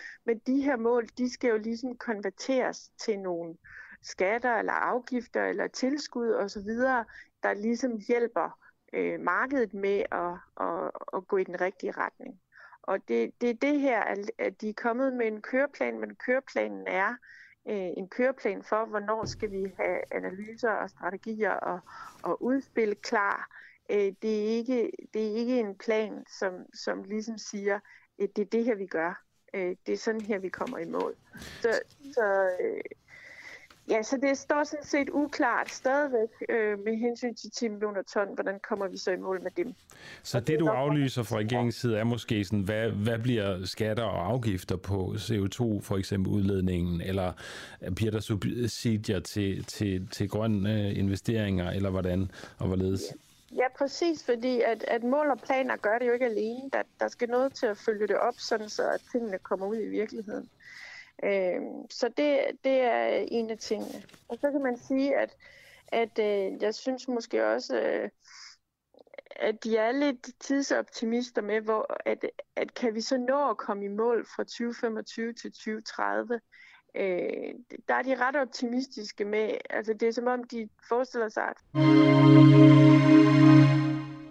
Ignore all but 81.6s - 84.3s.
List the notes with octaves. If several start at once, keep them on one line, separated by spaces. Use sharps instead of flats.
C#3 D#4 C6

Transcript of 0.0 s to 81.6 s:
men de her mål, de skal jo ligesom konverteres til nogle skatter eller afgifter eller tilskud osv., der ligesom hjælper øh, markedet med at, at, at gå i den rigtige retning. Og det, det er det her, at de er kommet med en køreplan, men køreplanen er øh, en køreplan for, hvornår skal vi have analyser og strategier og, og udspil klar. Øh, det, er ikke, det er ikke en plan, som, som ligesom siger, at det er det her, vi gør. Øh, det er sådan her, vi kommer i mål. Så, så øh, Ja, så det står sådan set uklart stadigvæk øh, med hensyn til 10 millioner ton, hvordan kommer vi så i mål med dem. Så det, det du aflyser fra regeringens side er måske sådan, hvad, hvad bliver skatter og afgifter på CO2 for eksempel udledningen, eller bliver der subsidier til, til, til grønne øh, investeringer, eller hvordan og hvorledes? Ja. Ja, præcis, fordi at, at mål og planer gør det jo ikke alene. Der, der skal noget til at følge det op, sådan så at tingene kommer ud i virkeligheden. Øh, så det, det er en af tingene. Og så kan man sige, at, at øh, jeg synes måske også, øh, at de er lidt tidsoptimister med, hvor, at, at kan vi så nå at komme i mål fra 2025 til 2030, øh, der er de ret optimistiske med, altså det er som om, de forestiller sig, at